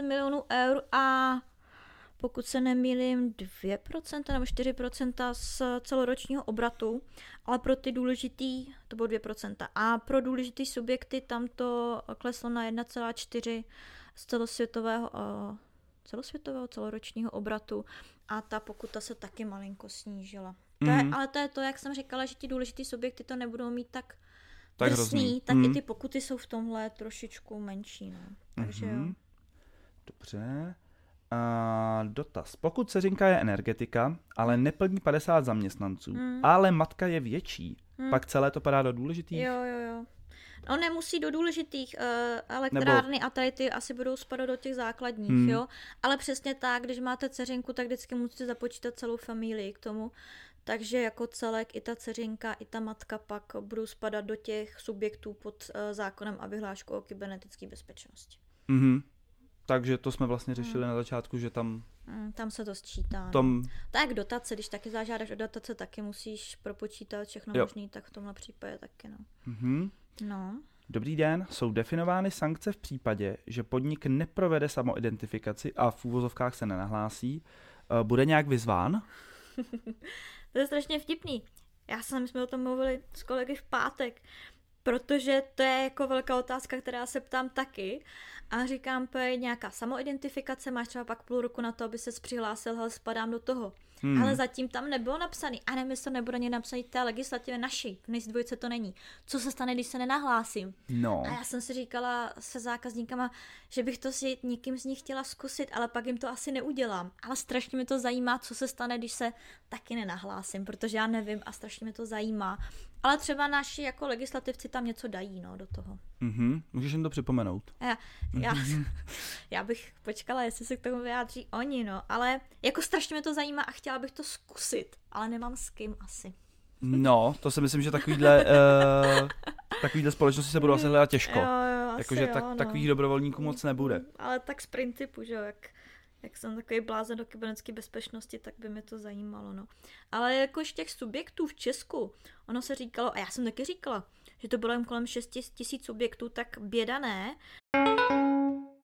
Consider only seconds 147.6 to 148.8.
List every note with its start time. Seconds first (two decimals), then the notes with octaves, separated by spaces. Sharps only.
147.74 C#4
147.86 A4
147.98 B4
148.10 C#4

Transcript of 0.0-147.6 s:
milionů eur a pokud se nemýlím, 2% nebo 4% z celoročního obratu, ale pro ty důležitý, to bylo 2%. A pro důležitý subjekty tam to kleslo na 1,4 z celosvětového, eh, celosvětového celoročního obratu a ta pokuta se taky malinko snížila. To je, Mhm. ale to je to, jak jsem říkala, že ti důležitý subjekty to nebudou mít tak, Tak drsný, hrozný. tak Mhm. i ty pokuty jsou v tomhle trošičku menší. No. Takže jo. Mhm. Dobře. A dotaz. Pokud seřinka je energetika, ale neplní 50 zaměstnanců, Mm. ale matka je větší, pak celé to padá do důležitých? Jo, jo, jo. No nemusí do důležitých uh, elektrárny Nebo... a tady ty asi budou spadat do těch základních, Hmm. jo. Ale přesně tak, když máte dceřinku, tak vždycky musíte započítat celou familii k tomu. Takže jako celek i ta dceřinka, i ta matka pak budou spadat do těch subjektů pod uh, zákonem a vyhláškou o kybernetické bezpečnosti. Mhm. Takže to jsme vlastně řešili na začátku, že tam Mm, tam se to sčítá. no. tom... Tak dotace, když taky zažádáš o dotace, taky musíš propočítat všechno Jo. možné, tak v tomhle případě taky, no. Mhm. No, Dobrý den, jsou definovány sankce v případě, že podnik neprovede samoidentifikaci a v úvozovkách se nenahlásí. Eh, Bude nějak vyzván? To je strašně vtipný. Já jsem, my jsme o tom mluvili s kolegy v pátek, protože to je jako velká otázka, která se ptám taky. A říkám, to je nějaká samoidentifikace, máš třeba pak půl roku na to, aby se přihlásil, hele, spadám do toho. Hmm. Ale zatím tam nebylo napsaný. A nevím, jestli to nebude ani napsaný té legislativě naší. V NIS dvojce to není. Co se stane, když se nenahlásím? No. A já jsem si říkala se zákazníkama, že bych to si někým z nich chtěla zkusit, ale pak jim to asi neudělám. Ale strašně mi to zajímá, co se stane, když se taky nenahlásím, protože já nevím a strašně mě to zajímá. Ale třeba naši jako legislativci tam něco dají no, do toho. Mhm. Můžeš jim to připomenout? Já, já, já bych počkala, jestli se k tomu vyjádří oni, no, ale jako strašně mě to zajímá a chtěla bych to zkusit, ale nemám s kým asi. No, to si myslím, že takovýhle, uh, takovýhle společnosti se budou asi hledat těžko. Jo, jo, Jakože tak, no. takových dobrovolníků moc nebude. Ale tak z principu, že jo, jak, jak jsem takový blázen do kybernetické bezpečnosti, tak by mě to zajímalo, no. Ale jakož těch subjektů v Česku, ono se říkalo, a já jsem taky říkala, že to bylo jen kolem 6 tisíc subjektů, tak běda ne.